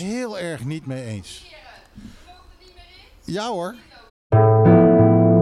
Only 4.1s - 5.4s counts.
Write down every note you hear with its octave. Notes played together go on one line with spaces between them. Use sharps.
A2
F3 B3 E4
A2